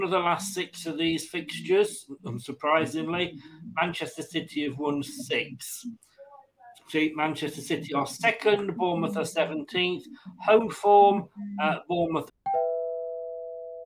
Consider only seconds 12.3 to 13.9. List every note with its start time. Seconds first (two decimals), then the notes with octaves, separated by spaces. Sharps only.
12.46 G5
12.54 B4 E5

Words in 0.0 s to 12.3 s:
of the last six of these fixtures, unsurprisingly. Manchester City have won six. Manchester City are second, Bournemouth are 17th. Home form, uh, Bournemouth